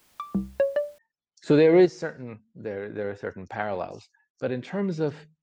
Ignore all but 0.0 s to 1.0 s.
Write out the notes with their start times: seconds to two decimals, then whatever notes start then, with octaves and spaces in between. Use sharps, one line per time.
0.20 D6
0.35 C2
0.60 C#5
0.76 D5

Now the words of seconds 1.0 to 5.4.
So there is certain there there are certain parallels, but in terms of